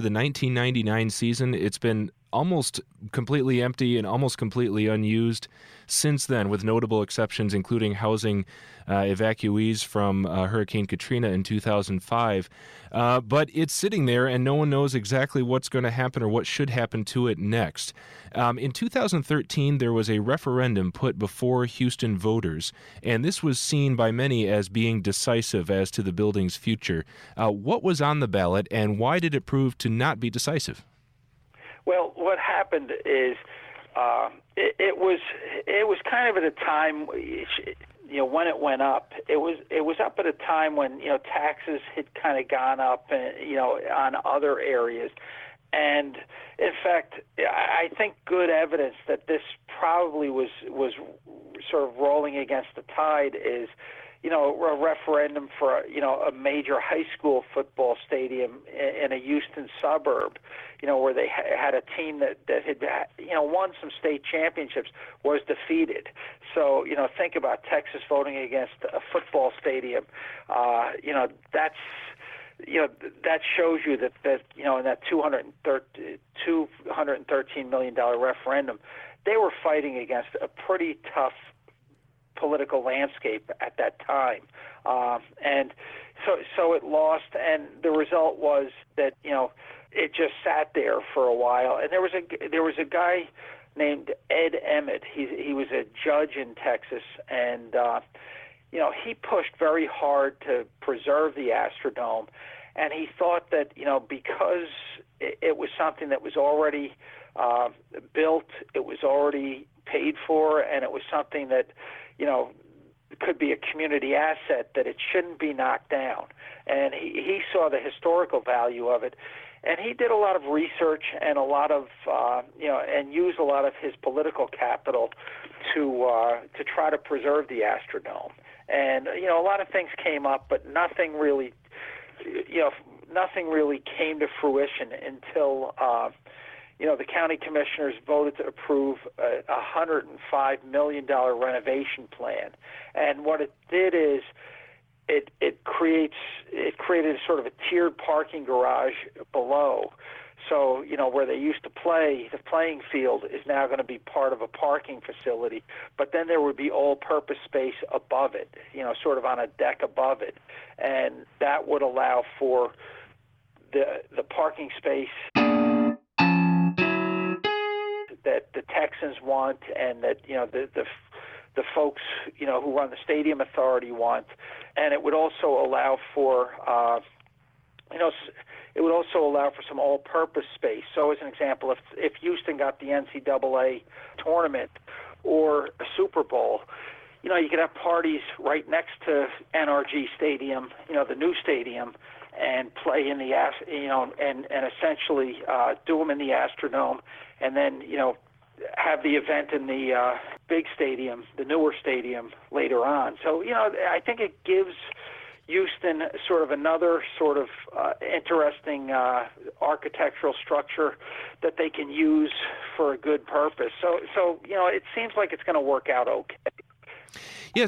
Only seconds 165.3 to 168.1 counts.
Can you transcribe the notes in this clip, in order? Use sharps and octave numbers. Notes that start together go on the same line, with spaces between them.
A#3 B3 D4 G#4 D5 F#5
F3 C#4 A5
F#3 E4
G#4